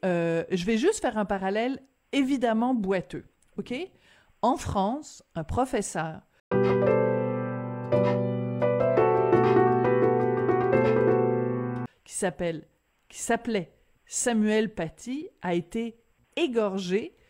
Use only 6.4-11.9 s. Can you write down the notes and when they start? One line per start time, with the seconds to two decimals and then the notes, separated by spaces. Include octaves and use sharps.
6.51 B2 G3 G4 B4
6.70 G4 B4
6.82 D5
6.86 A4 C5
7.92 B2 G3 B4 D5
8.62 B4 D5
8.80 C5 E5
8.97 F#4 A4
9.15 G4
9.32 B2 A3 F#4 A4
9.44 G4
9.56 F#4
9.67 G4
9.84 G4 B4
10.02 F#4 A4
10.20 G4
10.37 G4
10.49 F#4
10.61 G4
10.72 B2 A3 A4 C5
10.84 A4 C5
10.96 G4 B4
11.07 F#4 A4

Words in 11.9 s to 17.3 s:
qui s'appelle, qui s'appelait Samuel Paty a été égorgé